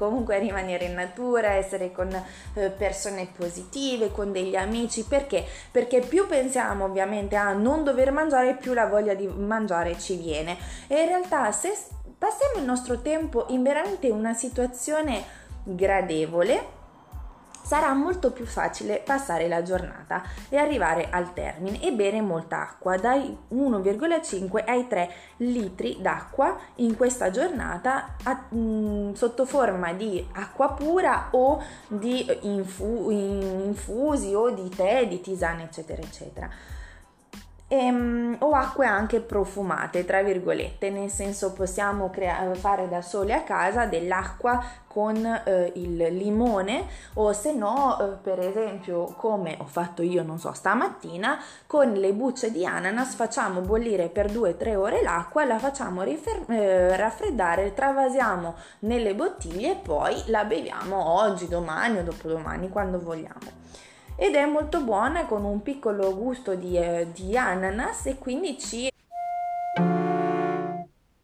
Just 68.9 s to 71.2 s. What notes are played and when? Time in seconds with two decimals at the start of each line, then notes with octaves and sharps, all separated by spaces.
69.12 F5
69.76 D3 F3 F4 F#4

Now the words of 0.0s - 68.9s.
comunque rimanere in natura, essere con eh, persone positive, con degli amici, perché? Perché più pensiamo ovviamente a non dover mangiare, più la voglia di mangiare ci viene. E in realtà se passiamo il nostro tempo in veramente una situazione gradevole, sarà molto più facile passare la giornata e arrivare al termine e bere molta acqua, dai 1,5 ai 3 litri d'acqua in questa giornata a, mh, mm, sotto forma di acqua pura o di infu- infusi o di tè, di tisane, eccetera, eccetera ehm, o acque anche profumate, tra virgolette, nel senso possiamo crea- fare da sole a casa dell'acqua con eh, il limone o se no, eh, per esempio, come ho fatto io, non so, stamattina, con le bucce di ananas facciamo bollire per 2-3 ore l'acqua, la facciamo rifer- eh, raffreddare, travasiamo nelle bottiglie e poi la beviamo oggi, domani o dopodomani, quando vogliamo ed è molto buona con un piccolo gusto di, eh, di ananas e quindi ci